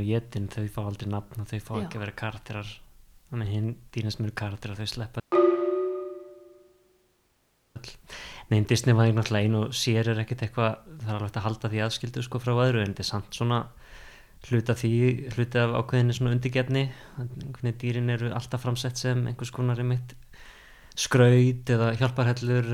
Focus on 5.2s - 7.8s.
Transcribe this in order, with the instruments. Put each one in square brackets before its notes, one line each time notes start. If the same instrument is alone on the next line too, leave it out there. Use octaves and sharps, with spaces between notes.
[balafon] F4 F#4 D5